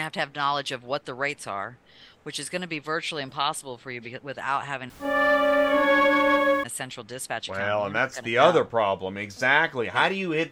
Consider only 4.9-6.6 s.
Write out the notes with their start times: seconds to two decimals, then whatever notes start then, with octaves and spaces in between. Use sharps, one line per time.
5.02 C#4 D5
5.73 D4 C#5